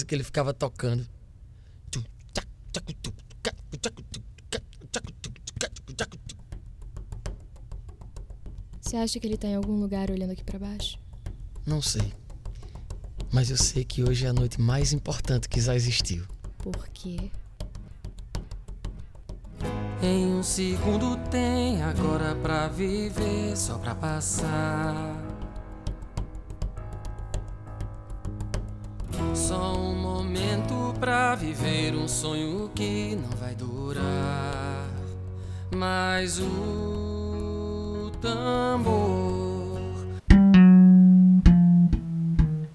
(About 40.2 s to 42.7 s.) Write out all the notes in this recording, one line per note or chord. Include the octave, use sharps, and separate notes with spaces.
G3
F#3
F3
E3
D#3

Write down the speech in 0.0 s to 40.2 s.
que ele ficava tocando. Você acha que ele tá em algum lugar olhando aqui pra baixo? Não sei. Mas eu sei que hoje é a noite mais importante que já existiu. Por quê? Em um segundo tem agora pra viver, só pra passar. Só um momento pra viver um sonho que não vai durar. Mas o tambor